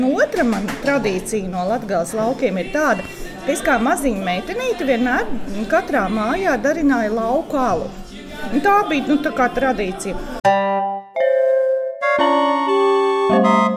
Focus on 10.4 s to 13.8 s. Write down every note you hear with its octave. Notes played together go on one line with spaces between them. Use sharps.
G3
C5 C#5 E5
C#5 D5 F5
C#4 D4 C#5 A#5 C#6 F#7
G4 A5 C#6
G3 A3 C5
E5 A#5 C6 D#6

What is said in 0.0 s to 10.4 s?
Un otra man tradīcija no Latvijas laukiem ir tāda, ka es kā maziņa meitenīte vienmēr katrā mājā darināju lauku alu. Un tā bija nu, tā tradīcija.